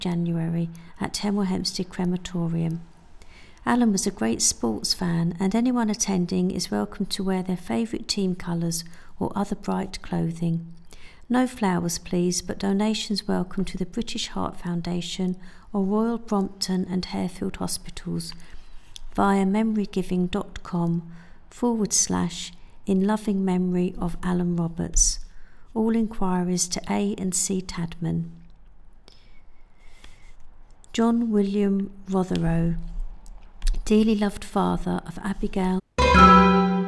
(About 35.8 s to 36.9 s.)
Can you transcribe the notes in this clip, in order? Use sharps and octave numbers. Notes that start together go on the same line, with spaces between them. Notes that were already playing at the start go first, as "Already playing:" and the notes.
C#2 B4 C5
F#3 G4 B4 E6 F6 G#6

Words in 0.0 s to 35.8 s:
January at Hemel Hempstead Crematorium. Alan was a great sports fan and anyone attending is welcome to wear their favourite team colours or other bright clothing. No flowers, please, but donations welcome to the British Heart Foundation or Royal Brompton and Harefield Hospitals via memorygiving.com forward slash in loving memory of Alan Roberts. All inquiries to A and C Tadman. John William Rotherow, dearly loved father of Abigail